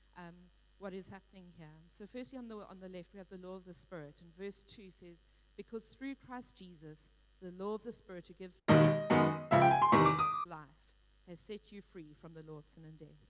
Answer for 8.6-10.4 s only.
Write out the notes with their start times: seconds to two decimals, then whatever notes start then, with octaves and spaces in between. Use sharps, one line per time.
8.68 E1 D#2 D#3 D#5
9.10 F#2 D#3 G#3 B3
9.51 C#2 C#3 F3 E5
9.61 G5
9.71 G#5
9.82 C6
9.92 E2 C3 D#3 C#6
10.05 D6
10.19 D#6